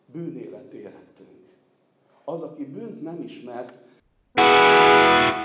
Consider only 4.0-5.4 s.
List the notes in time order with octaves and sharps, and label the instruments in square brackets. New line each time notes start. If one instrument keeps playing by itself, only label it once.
[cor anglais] B3 [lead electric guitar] E4 F#4 [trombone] G#4 [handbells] F#5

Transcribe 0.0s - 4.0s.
bűnélet élhettünk. Az, aki bűnt nem ismert,